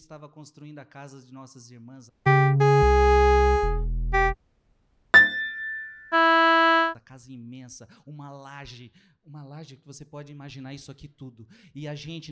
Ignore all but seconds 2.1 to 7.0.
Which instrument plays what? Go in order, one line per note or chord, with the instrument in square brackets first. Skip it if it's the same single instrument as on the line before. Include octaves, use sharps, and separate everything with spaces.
[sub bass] C#3 [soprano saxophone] G4
[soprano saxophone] G#4
[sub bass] C2
E1
[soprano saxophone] G4
[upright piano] A6
[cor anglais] E4